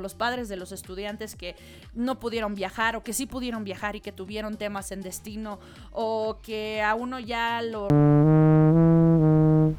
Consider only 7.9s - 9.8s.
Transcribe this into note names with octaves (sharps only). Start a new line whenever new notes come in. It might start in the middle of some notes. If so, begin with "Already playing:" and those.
Already playing: D3
D#3
E3
D#3